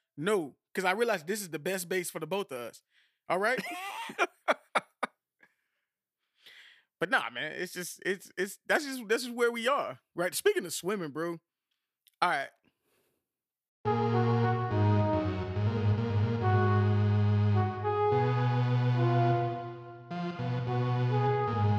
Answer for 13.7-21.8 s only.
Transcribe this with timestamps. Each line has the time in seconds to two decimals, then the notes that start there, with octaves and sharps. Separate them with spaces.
13.85 A#2 G#4
14.13 F#4
14.43 F#4
14.71 G#2 D#4
15.13 F#2
15.56 G#2
15.66 A#2
15.76 G#2
15.98 A#2
16.10 G#2
16.23 A#2
16.41 G#2 F#4
17.55 F#4
17.84 G#4
18.12 B2
18.97 F4
20.11 F3
20.39 B2
20.67 B2 F#4
21.10 G#4
21.47 A#2
21.52 G#2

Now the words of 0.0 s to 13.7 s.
No. Because I realize this is the best base for the both of us. All right. but nah, man, it's just it's it's that's just this is where we are. Right. Speaking of swimming, bro. All right.